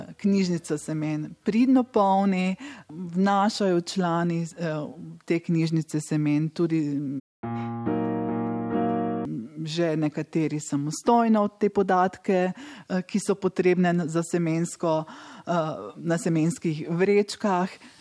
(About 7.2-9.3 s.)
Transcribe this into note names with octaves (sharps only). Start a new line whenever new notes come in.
A#2
F#3 A#3 D#4 A#4
A#2
F#3 A#3 D#4 A#4